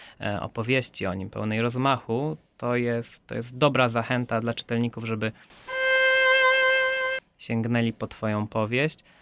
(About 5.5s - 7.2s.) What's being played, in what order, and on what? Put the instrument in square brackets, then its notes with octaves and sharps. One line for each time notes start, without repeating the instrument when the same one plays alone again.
[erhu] C5